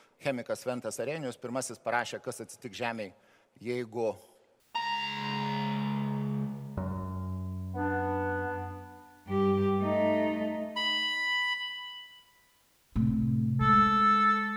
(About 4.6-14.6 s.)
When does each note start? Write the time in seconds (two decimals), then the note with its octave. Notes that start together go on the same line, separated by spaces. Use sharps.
4.75 C#2 A#5
6.77 F#2
7.75 B3 D4
9.27 G2 G4
9.81 A3 D#4
10.76 B5
12.96 A2 C3
13.61 G#3 A4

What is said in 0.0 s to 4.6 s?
chemikas Ventas Arenius pirmasis parašė, kas atsitiks Žemėje, jeigu